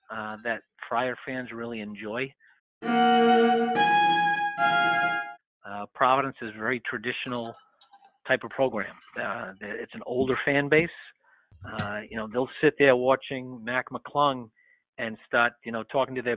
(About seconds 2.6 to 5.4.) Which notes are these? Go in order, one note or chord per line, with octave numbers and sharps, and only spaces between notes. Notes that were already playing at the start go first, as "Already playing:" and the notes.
A#3 F#5
G#5
F5 G#5